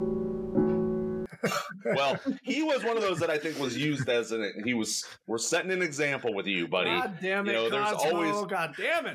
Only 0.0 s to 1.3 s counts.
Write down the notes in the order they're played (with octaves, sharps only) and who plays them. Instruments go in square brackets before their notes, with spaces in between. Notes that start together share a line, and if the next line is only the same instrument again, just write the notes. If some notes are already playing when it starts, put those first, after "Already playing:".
Already playing: [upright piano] A2 E3 F#3 G3
A2 E3 F#3